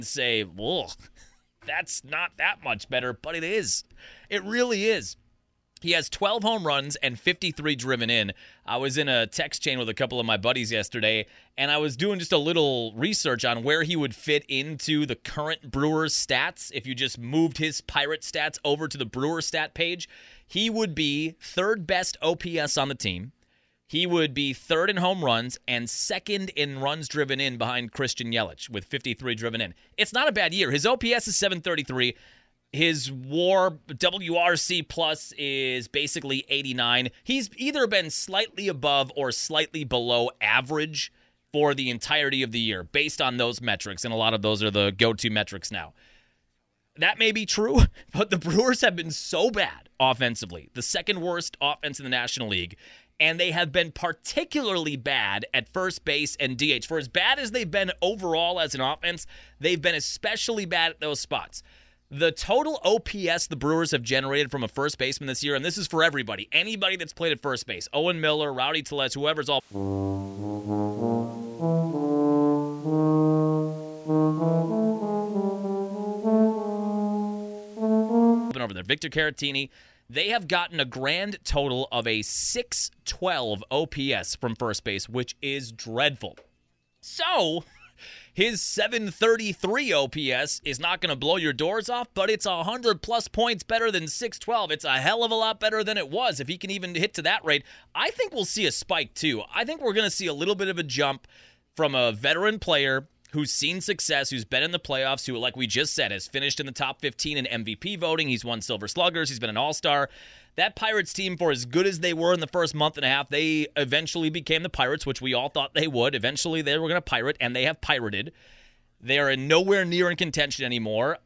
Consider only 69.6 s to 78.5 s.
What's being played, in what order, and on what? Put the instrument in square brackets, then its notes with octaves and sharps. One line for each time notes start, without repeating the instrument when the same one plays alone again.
[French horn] G2
G#2
G#2
A#2
E3
D3
D#3
D#3
E3
A3
G#3
G3
G3
G#3
A3
G#3
A3
A#3